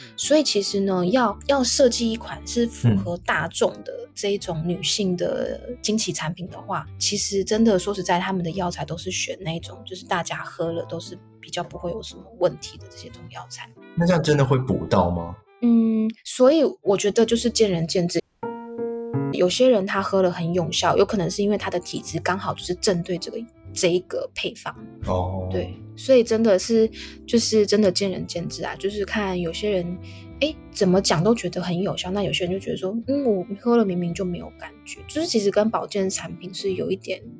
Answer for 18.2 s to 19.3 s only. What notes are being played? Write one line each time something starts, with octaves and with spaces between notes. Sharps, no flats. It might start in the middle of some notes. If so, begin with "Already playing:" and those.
A#3 A#4
A#3
C#3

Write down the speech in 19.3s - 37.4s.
有些人他喝了很有效，有可能是因为他的体质刚好就是正对这个这一个配方。哦，对，所以真的是就是真的见仁见智啊。就是看有些人，哎，怎么讲都觉得很有效，那有些人就觉得说，嗯，我喝了明明就没有感觉。就是其实跟保健产品是有一点